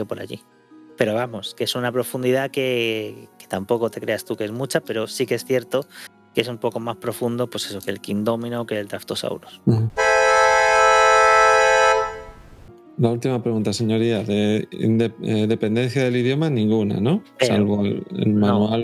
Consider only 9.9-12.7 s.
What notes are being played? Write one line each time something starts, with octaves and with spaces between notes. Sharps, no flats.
A4 C5 E5 G#5 B5